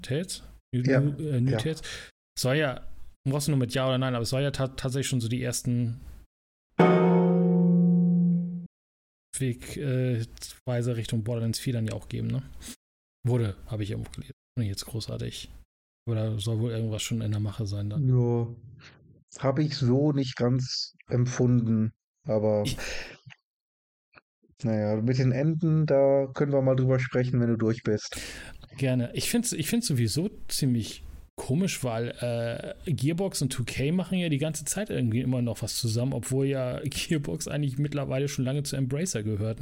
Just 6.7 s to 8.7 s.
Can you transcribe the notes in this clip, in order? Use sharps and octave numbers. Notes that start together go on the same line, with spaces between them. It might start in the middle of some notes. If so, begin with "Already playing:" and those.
F3 F#4 A4 A#4 D#5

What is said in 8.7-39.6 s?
Wegweise äh, Richtung Borderlands 4 dann ja auch geben, ne? Wurde, habe ich irgendwo gelesen. Nicht jetzt großartig. Oder soll wohl irgendwas schon in der Mache sein dann? Ja, habe ich so nicht ganz empfunden. Aber ich, naja, mit den Enden, da können wir mal drüber sprechen, wenn du durch bist. Gerne. Ich finde es ich find's sowieso ziemlich komisch, weil äh, Gearbox und 2K machen ja die ganze Zeit irgendwie immer noch was zusammen, obwohl ja Gearbox eigentlich mittlerweile schon lange zu Embracer gehört.